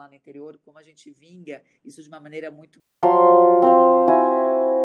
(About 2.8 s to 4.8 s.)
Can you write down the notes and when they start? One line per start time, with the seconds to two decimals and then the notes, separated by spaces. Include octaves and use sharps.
3.03 F3 F#3 F5 C6
3.62 C4 C5 F5
4.08 E4 F#4 G#5